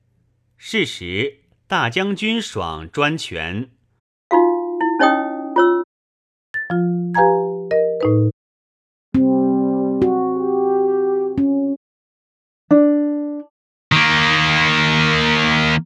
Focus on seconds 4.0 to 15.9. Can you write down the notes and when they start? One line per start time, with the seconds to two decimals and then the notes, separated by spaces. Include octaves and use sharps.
4.31 D#4 F4 F#4 F5
4.81 E4
4.99 C#4 D#4 C#5 D#5 G5 D#6
5.56 F4 C#5 E6
6.54 A6
6.70 F3 F4
7.15 G4 B4 F5 G#5 A#5 G#6
7.71 A#4 D#5
8.01 A2 D#4 B4
9.15 G3 C4
10.02 F#4
10.37 G4
11.38 C#4
12.71 D4
13.92 D#3 A#3